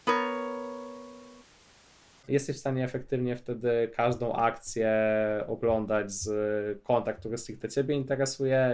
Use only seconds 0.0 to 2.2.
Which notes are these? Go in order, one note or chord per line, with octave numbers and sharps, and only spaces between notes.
B3 A#4 C#5